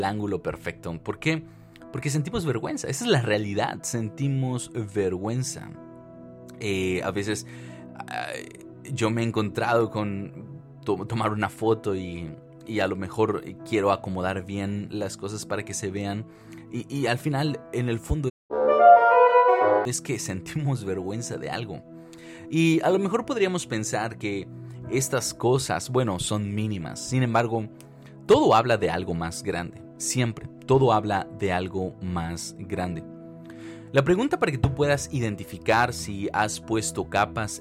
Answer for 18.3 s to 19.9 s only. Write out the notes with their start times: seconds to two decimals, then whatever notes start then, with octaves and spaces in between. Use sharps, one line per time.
18.51 D2
18.68 D5
18.80 F5
18.96 A#4
19.11 B4
19.27 B4
19.47 F#4
19.61 G#2